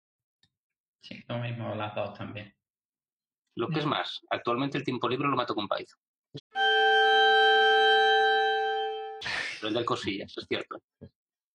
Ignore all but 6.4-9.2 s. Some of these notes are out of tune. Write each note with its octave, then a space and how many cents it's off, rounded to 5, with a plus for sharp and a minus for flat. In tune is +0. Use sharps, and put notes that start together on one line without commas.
A4 -15 G5 +0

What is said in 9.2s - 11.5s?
Vender cosillas, es cierto.